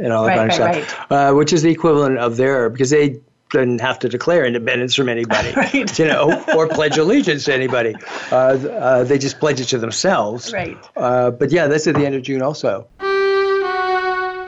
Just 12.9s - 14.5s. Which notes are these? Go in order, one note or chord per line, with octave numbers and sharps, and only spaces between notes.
G4
F#4